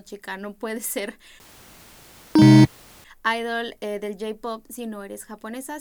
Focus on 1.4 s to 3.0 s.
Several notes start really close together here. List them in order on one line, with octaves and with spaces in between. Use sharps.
D#4 G#3 C3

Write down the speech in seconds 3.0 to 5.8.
idol eh, del J-pop si no eres japonesa.